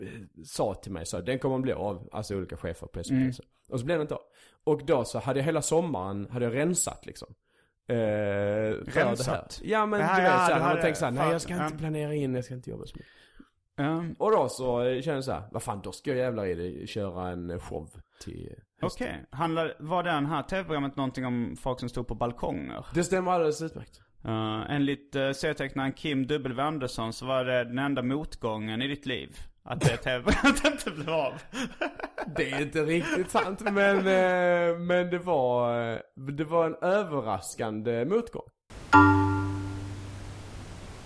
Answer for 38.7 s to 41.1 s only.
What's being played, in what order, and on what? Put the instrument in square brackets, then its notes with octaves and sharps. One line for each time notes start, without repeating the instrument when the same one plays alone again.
[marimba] G2 D4 A5 F6